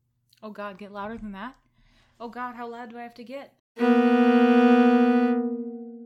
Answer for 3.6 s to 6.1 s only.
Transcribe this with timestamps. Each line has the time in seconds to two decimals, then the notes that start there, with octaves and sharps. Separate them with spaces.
3.79 A#3 B3